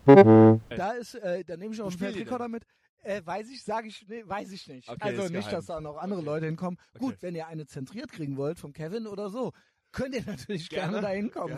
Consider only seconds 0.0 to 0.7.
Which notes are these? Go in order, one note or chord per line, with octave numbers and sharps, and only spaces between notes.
C#3
G3
A2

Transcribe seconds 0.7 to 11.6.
und da ist, äh, da nehme ich auch einen Feldrekorder mit. Äh, weiß ich, sage ich, nee, weiß ich nicht. Okay, also nicht, geheim. dass da noch andere Okay. Leute hinkommen. Gut, Okay. wenn ihr eine zentriert kriegen wollt vom Kevin oder so, könnt ihr natürlich gerne, Gerne. da hinkommen.